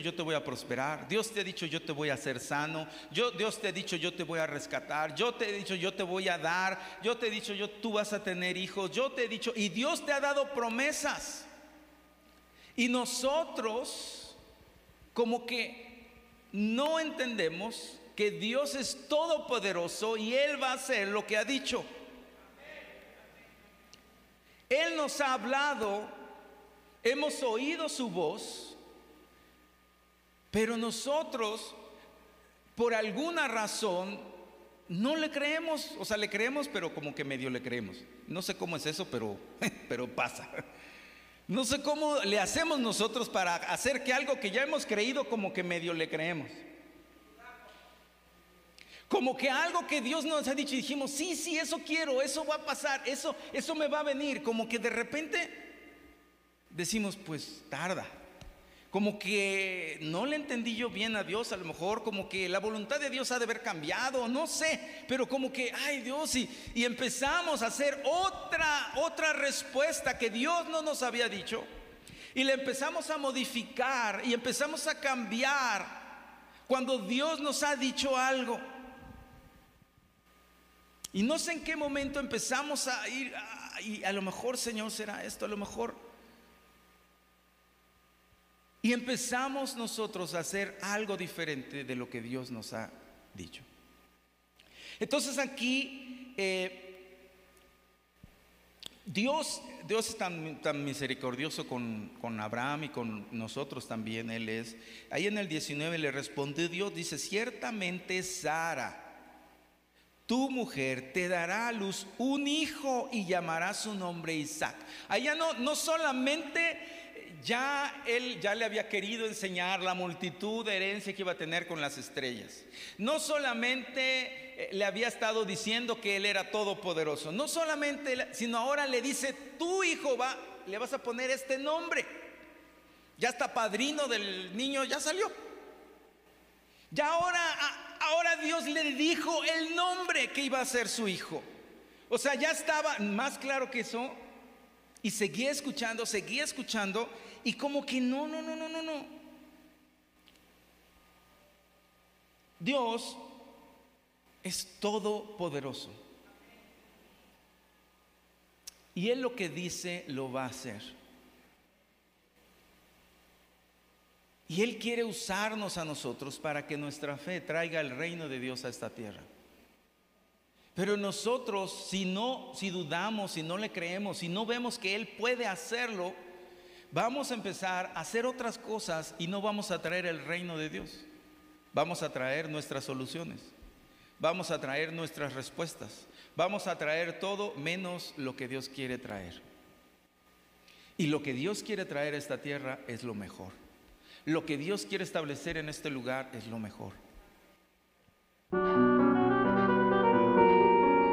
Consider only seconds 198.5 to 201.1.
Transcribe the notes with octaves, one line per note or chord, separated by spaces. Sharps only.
F#3 D4
B2
G3 C#4
F#4
B2
G4
G3 B4
G4
F#4 B4
B4
B3 G4
A#4
A#2 B4
F#3 A#4
G4
C#4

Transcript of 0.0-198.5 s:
yo te voy a prosperar, Dios te ha dicho yo te voy a hacer sano, Dios te ha dicho yo te voy a rescatar, yo te he dicho yo te voy a dar, yo te he dicho yo tú vas a tener hijos, yo te he dicho y Dios te ha dado promesas. Y nosotros como que no entendemos que Dios es todopoderoso y Él va a hacer lo que ha dicho. Él nos ha hablado, hemos oído su voz pero nosotros, por alguna razón, no le creemos, o sea, le creemos, pero como que medio le creemos. No sé cómo es eso, pero, pero pasa. No sé cómo le hacemos nosotros para hacer que algo que ya hemos creído, como que medio le creemos. Como que algo que Dios nos ha dicho y dijimos, sí, sí, eso quiero, eso va a pasar, eso, eso me va a venir. Como que de repente decimos, pues tarda como que no le entendí yo bien a Dios, a lo mejor como que la voluntad de Dios ha de haber cambiado, no sé, pero como que, ay Dios, y, y empezamos a hacer otra, otra respuesta que Dios no nos había dicho, y le empezamos a modificar y empezamos a cambiar cuando Dios nos ha dicho algo. Y no sé en qué momento empezamos a ir, y a lo mejor Señor será esto, a lo mejor y empezamos nosotros a hacer algo diferente de lo que Dios nos ha dicho. Entonces aquí, eh, Dios, Dios es tan, tan misericordioso con, con, Abraham y con nosotros también, Él es. Ahí en el 19 le respondió Dios, dice, ciertamente Sara, tu mujer te dará a luz un hijo y llamará su nombre Isaac. Allá no, no solamente ya él ya le había querido enseñar la multitud de herencia que iba a tener con las estrellas. No solamente eh, le había estado diciendo que él era todopoderoso, no solamente, sino ahora le dice, tu hijo va, le vas a poner este nombre. Ya está padrino del niño, ya salió. Ya ahora, ahora Dios le dijo el nombre que iba a ser su hijo. O sea, ya estaba más claro que eso, y seguía escuchando, seguía escuchando y como que no, no, no, no, no, no. Dios es todopoderoso. Y Él lo que dice lo va a hacer. Y Él quiere usarnos a nosotros para que nuestra fe traiga el reino de Dios a esta tierra. Pero nosotros, si no, si dudamos, si no le creemos, si no vemos que Él puede hacerlo, vamos a empezar a hacer otras cosas y no vamos a traer el reino de Dios. Vamos a traer nuestras soluciones. Vamos a traer nuestras respuestas. Vamos a traer todo menos lo que Dios quiere traer. Y lo que Dios quiere traer a esta tierra es lo mejor. Lo que Dios quiere establecer en este lugar es lo mejor.